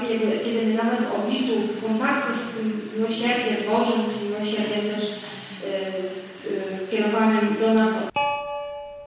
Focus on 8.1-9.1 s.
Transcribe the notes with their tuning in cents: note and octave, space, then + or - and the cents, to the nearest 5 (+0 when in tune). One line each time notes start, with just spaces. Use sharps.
D5 -20 G#5 +45